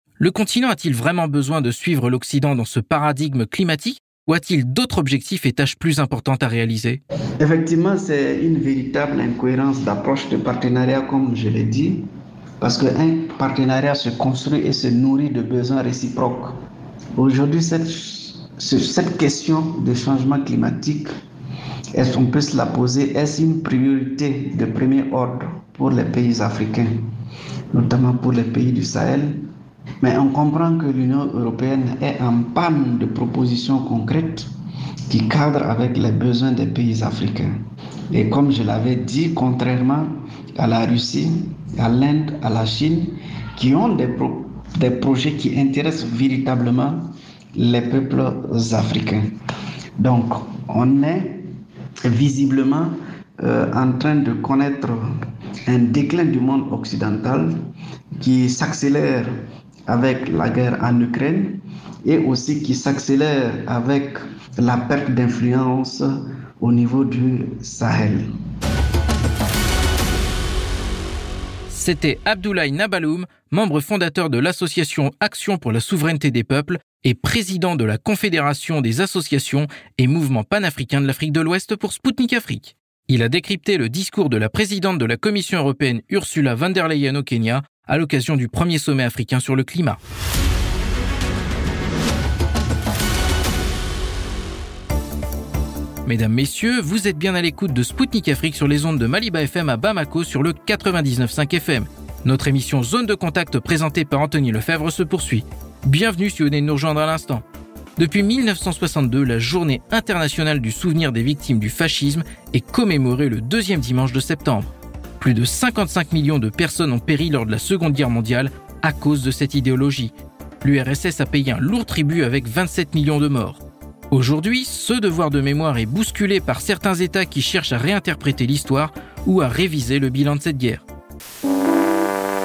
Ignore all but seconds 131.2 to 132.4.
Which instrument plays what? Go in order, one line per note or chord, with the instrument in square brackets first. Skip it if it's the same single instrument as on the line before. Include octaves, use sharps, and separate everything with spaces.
[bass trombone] G2 [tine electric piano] C#4
[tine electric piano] E4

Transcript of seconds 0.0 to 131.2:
Le continent a-t-il vraiment besoin de suivre l'Occident dans ce paradigme climatique ou a-t-il d'autres objectifs et tâches plus importantes à réaliser? Effectivement, c'est une véritable incohérence d'approche de partenariat, comme je l'ai dit, parce qu'un partenariat se construit et se nourrit de besoins réciproques. Aujourd'hui, cette, cette question de changement climatique, est-ce qu'on peut se la poser? Est-ce une priorité de premier ordre pour les pays africains, notamment pour les pays du Sahel? Mais on comprend que l'Union européenne est en panne de propositions concrètes qui cadrent avec les besoins des pays africains. Et comme je l'avais dit, contrairement à la Russie, à l'Inde, à la Chine, qui ont des, projets qui intéressent véritablement les peuples africains. Donc, on est visiblement euh, en train de connaître un déclin du monde occidental qui s'accélère avec la guerre en Ukraine et aussi qui s'accélère avec la perte d'influence au niveau du Sahel. C'était Abdoulaye Nabaloum, membre fondateur de l'association Action pour la souveraineté des peuples et président de la Confédération des associations et mouvements panafricains de l'Afrique de l'Ouest pour Sputnik Afrique. Il a décrypté le discours de la présidente de la Commission européenne Ursula von der Leyen au Kenya à l'occasion du premier sommet africain sur le climat. Mesdames, Messieurs, vous êtes bien à l'écoute de Spoutnik Afrique sur les ondes de Maliba FM à Bamako sur le 99.5 FM. Notre émission Zone de contact présentée par Anthony Lefebvre se poursuit. Bienvenue si vous venez de nous rejoindre à l'instant. Depuis 1962, la journée internationale du souvenir des victimes du fascisme est commémorée le deuxième dimanche de septembre. Plus de 55 millions de personnes ont péri lors de la Seconde Guerre mondiale à cause de cette idéologie. L'URSS a payé un lourd tribut avec 27 millions de morts. Aujourd'hui, ce devoir de mémoire est bousculé par certains États qui cherchent à réinterpréter l'histoire ou à réviser le bilan de cette guerre.